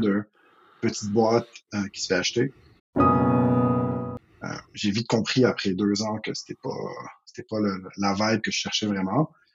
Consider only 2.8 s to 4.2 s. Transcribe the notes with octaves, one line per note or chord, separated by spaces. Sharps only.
F#1 B2 C#4 D#6